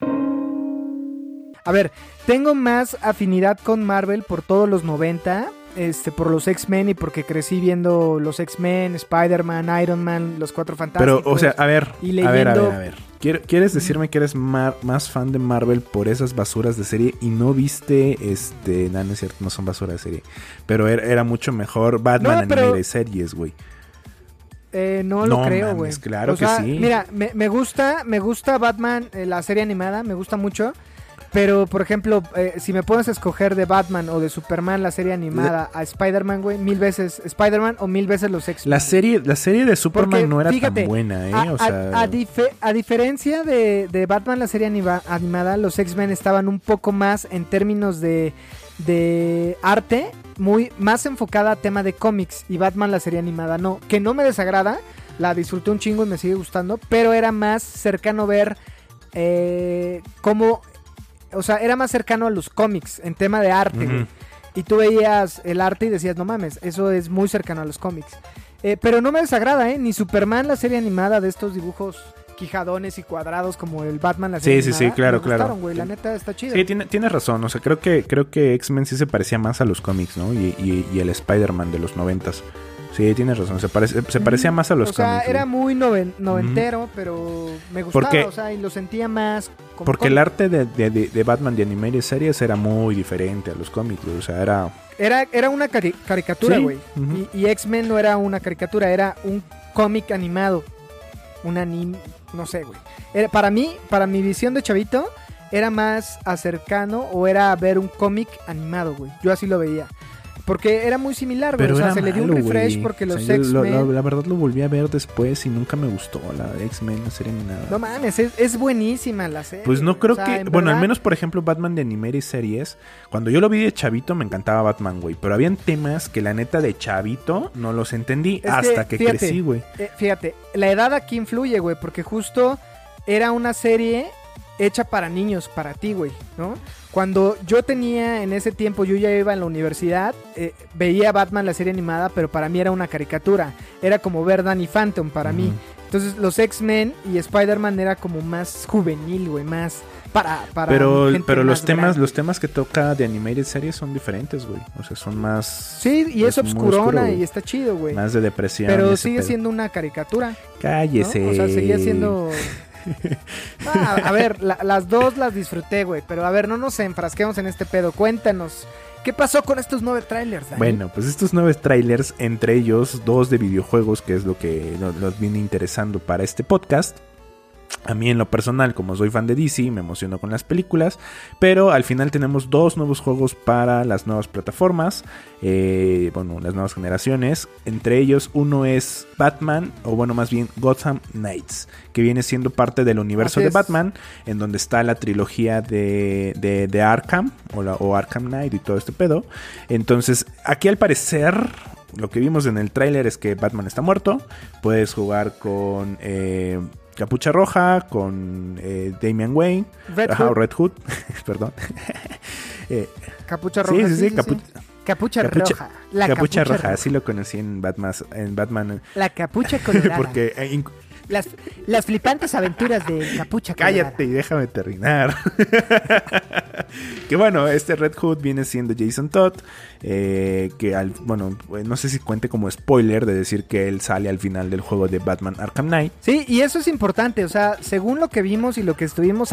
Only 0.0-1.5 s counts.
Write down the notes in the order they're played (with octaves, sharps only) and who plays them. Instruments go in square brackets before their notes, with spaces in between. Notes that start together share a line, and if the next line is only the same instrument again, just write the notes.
[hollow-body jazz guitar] C#4 D#4 C5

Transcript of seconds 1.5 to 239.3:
A ver, tengo más afinidad con Marvel por todos los 90, este, por los X-Men y porque crecí viendo los X-Men, Spider-Man, Iron Man, los Cuatro Fantásticos. Pero, o sea, a ver, y a ver, a ver, a ver. ¿Quier- ¿Quieres decirme que eres mar- más fan de Marvel por esas basuras de serie y no viste este, no, no es cierto, no son basuras de serie, pero era, era mucho mejor Batman No, pero- Animated Series, güey. Eh, no lo No creo, güey. claro O que sí. Mira, me, me gusta, me gusta Batman, eh, la serie animada, me gusta mucho. Pero, por ejemplo, eh, si me puedes escoger de Batman o de Superman, la serie animada, a Spider-Man, güey, mil veces Spider-Man o mil veces los X-Men. La serie, la serie de Superman Porque, no era fíjate, tan buena, ¿eh? A, o sea, a dife- a diferencia de, de Batman, la serie anima- animada, los X-Men estaban un poco más en términos de, de arte, muy más enfocada a tema de cómics. Y Batman, la serie animada, no. Que no me desagrada, la disfruté un chingo y me sigue gustando, pero era más cercano ver eh, cómo. O sea, era más cercano a los cómics en tema de arte. Y tú veías el arte y decías, no mames, eso es muy cercano a los cómics. Eh, pero no me desagrada, ¿eh? Ni Superman, la serie animada de estos dibujos quijadones y cuadrados como el Batman, la serie Sí, sí, sí, animada, claro, me claro. gustaron, güey. La neta está chida. Sí, tiene, tienes razón. O sea, creo que, creo que X-Men sí se parecía más a los cómics, ¿no? Y, y- y el Spider-Man de los noventas. Sí, tienes razón. Se, parece, se parecía más a los o sea, cómics. era güey. muy noven- noventero, pero me gustaba, Porque- o sea, y lo sentía más como Porque el cómic. arte de, de- de- Batman de Animated Series era muy diferente a los cómics, güey. O sea, era... Era, era una cari- caricatura, Sí, güey. ujú. Y, y X-Men no era una caricatura, era un cómic animado. Un anime, no sé, güey. Era, para mí, para mi visión de chavito, era más acercano o era ver un cómic animado, güey. Yo así lo veía. Porque era muy similar, güey. Pero O sea, se le dio un refresh porque O los sea, lo- X-Men. La verdad lo volví a ver después y nunca me gustó la de X-Men, la serie ni nada. No mames, es, es buenísima la serie. Pues no creo O sea, que. en Bueno, al menos por ejemplo, Batman de Animated Series. Cuando yo lo vi de chavito, me encantaba Batman, güey. Pero habían temas que la neta de chavito no los entendí hasta que, fíjate, crecí, güey. eh, fíjate, la edad aquí influye, güey, porque justo era una serie hecha para niños, para ti, güey, ¿no? Cuando yo tenía en ese tiempo, yo ya iba en la universidad, eh, veía Batman la serie animada, pero para mí era una caricatura. Era como ver Danny Phantom para mí. Entonces los X-Men y Spider-Man era como más juvenil, güey, más para... para Pero, gente pero los temas, grande. los temas que toca de Animated Series son diferentes, güey. O sea, son más. Sí, y es, es obscurona oscuro, y está chido, güey. Más de depresión. Pero sigue pedo. siendo una caricatura. ¿no? Cállese. O sea, seguía siendo... Ah, a ver, la- las dos las disfruté, güey. Pero a ver, no nos enfrasquemos en este pedo. Cuéntanos, ¿qué pasó con estos nueve trailers? Bueno, pues estos nueve trailers, entre ellos dos de videojuegos, que es lo que nos, nos viene interesando para este podcast. A mí en lo personal, como soy fan de DC, me emociono con las películas, pero al final tenemos dos nuevos juegos para las nuevas plataformas, eh, bueno, las nuevas generaciones. Entre ellos uno es Batman, o bueno, más bien Gotham Knights, que viene siendo parte del universo Así de es. Batman, en donde está la trilogía de, de, de Arkham, o, la- o Arkham Knight y todo este pedo. Entonces, aquí al parecer, lo que vimos en el tráiler es que Batman está muerto. Puedes jugar con eh, Capucha Roja, con eh, Damian Wayne, Red ajá, Hood, Red Hood, perdón. Eh, Capucha sí, Roja. sí, sí, capu- Capucha, Capucha- Roja. La Capucha, Roja, así lo conocí en Batman, en Batman La capucha colorada. porque eh, las, las flipantes aventuras de Capucha. Cállate y déjame terminar. que bueno, este Red Hood viene siendo Jason Todd. eh, que al, bueno, no sé si cuente como spoiler de decir que él sale al final del juego de Batman Arkham Knight. Sí, y eso es importante, o sea, según lo que vimos y lo que estuvimos